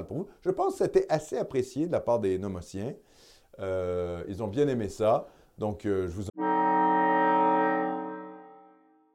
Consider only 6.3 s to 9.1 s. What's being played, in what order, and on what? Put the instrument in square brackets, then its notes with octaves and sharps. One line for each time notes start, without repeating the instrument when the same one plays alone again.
[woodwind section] D3 F#3 C4 D#4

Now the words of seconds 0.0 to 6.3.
pour vous. Je pense que c'était assez apprécié de la part des Nomosiens. Euh, ils ont bien aimé ça. Donc, euh, je vous